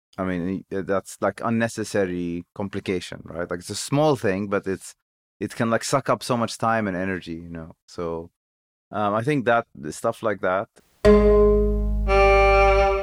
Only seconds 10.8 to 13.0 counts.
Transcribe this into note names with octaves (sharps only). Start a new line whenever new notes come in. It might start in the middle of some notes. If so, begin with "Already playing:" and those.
G#1 G#3
G3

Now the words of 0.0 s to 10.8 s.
I mean, that's like unnecessary complication, right? Like it's a small thing, but it's it can like suck up so much time and energy, you know. So um, I think that stuff like that.